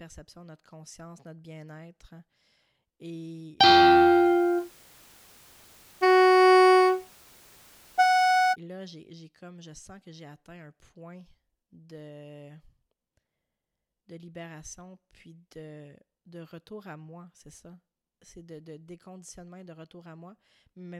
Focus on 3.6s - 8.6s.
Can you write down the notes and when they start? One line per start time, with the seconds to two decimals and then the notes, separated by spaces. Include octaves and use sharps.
3.61 F4 G5
6.03 F#4
7.98 F#5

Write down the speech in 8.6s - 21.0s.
là, j'ai comme, je sens que j'ai atteint un point de, de libération, puis de, de retour à moi, c'est ça? C'est de, de, déconditionnement et de retour à moi. Mais